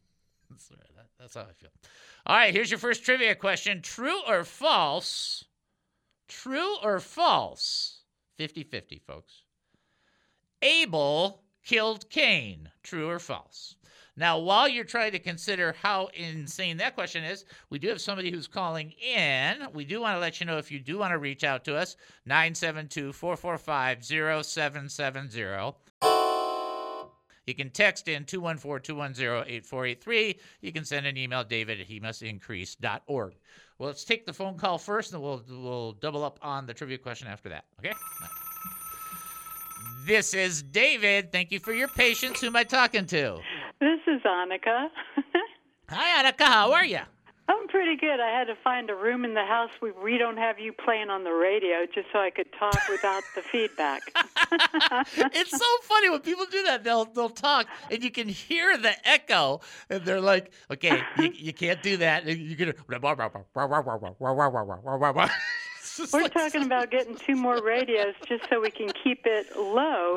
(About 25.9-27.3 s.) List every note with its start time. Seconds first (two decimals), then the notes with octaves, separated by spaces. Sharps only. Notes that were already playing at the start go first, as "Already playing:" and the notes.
26.02 C4 D#4 E4 F#4 A4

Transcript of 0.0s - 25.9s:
That's, that's how I feel. All right, here's your first trivia question True or false? True or false? 50 50, folks. Abel killed Cain. True or false? Now, while you're trying to consider how insane that question is, we do have somebody who's calling in. We do want to let you know if you do want to reach out to us, 972 445 0770.